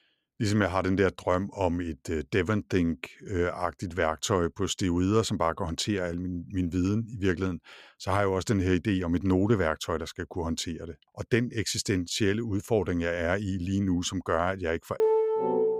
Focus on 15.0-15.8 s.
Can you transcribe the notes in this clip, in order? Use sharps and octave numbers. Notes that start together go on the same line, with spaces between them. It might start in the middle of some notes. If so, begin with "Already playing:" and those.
Already playing: A4
C3 F#3 B3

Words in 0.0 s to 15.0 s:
ligesom jeg har den der drøm om et øh, uh, Devonthink-agtigt værktøj på steroider, som bare kan håndtere al min, min viden i virkeligheden, så har jeg jo også den her idé om et noteværktøj, der skal kunne håndtere det. Og den eksistentielle udfordring, jeg er i lige nu, som gør, at jeg ikke for